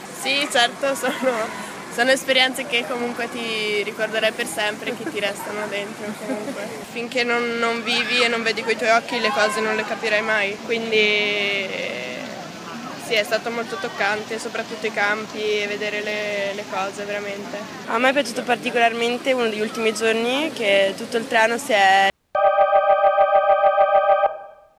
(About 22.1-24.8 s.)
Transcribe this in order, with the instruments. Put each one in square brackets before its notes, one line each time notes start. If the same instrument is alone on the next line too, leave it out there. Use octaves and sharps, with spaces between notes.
[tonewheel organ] D5 D#5 G5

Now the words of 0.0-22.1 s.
Sì, certo, sono, sono esperienze che comunque ti ricorderai per sempre, che ti restano dentro comunque. Finché non, non vivi e non vedi coi tuoi occhi le cose non le capirai mai, quindi sì, è stato molto toccante, soprattutto i campi e vedere le, le cose veramente. A me è piaciuto particolarmente uno degli ultimi giorni che tutto il treno si è